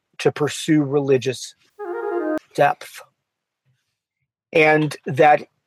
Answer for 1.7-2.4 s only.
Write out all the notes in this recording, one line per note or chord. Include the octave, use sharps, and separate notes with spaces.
G#4
F4
A#4
G#4
F4
D#4